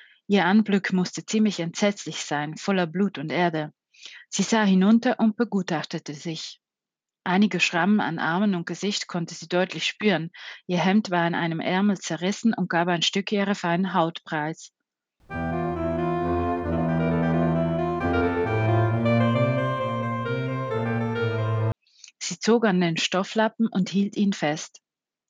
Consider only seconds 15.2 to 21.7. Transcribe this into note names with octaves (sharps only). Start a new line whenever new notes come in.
E2 G4
F4
E2 E4
F4
F2
E2 D4
E4
F4
G4
A#4
A4
G4
F4
E4
F4
F2 G4
A#4
A4
A2 G4
F4
A#2
D5
C5
C3 D5
C5
A#2 C5
C5
C3 A#4
C5
A#2 A4
G4
A4
A2 A#4
C5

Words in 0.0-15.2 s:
Ihr Anblick musste ziemlich entsetzlich sein, voller Blut und Erde. Sie sah hinunter und begutachtete sich. Einige Schrammen an Armen und Gesicht konnte sie deutlich spüren. Ihr Hemd war an einem Ärmel zerrissen und gab ein Stück ihrer feinen Haut preis.